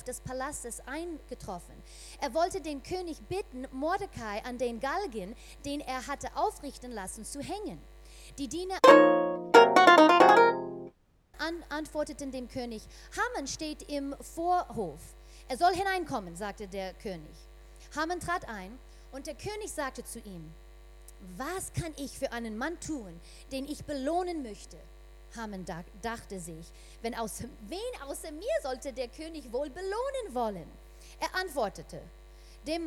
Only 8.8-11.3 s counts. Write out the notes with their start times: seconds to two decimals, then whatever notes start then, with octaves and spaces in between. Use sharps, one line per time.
8.84 C5
8.87 F3 A#3 D#4 C#5
9.54 C3 F#3 A#3 A#4
9.76 F#4
9.87 F4
9.98 D#4
10.09 F4
10.20 C3 F3 G#3 F#4
10.29 G#4
10.36 A#4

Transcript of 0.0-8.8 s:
des Palastes eingetroffen. Er wollte den König bitten, Mordecai an den Galgen, den er hatte aufrichten lassen, zu hängen. Die Diener